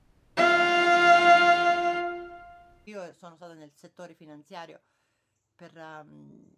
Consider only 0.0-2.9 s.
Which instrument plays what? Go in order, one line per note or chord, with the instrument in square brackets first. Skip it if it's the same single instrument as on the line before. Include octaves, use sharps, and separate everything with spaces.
[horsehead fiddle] F4 F5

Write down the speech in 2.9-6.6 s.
io sono stata nel settore finanziario per,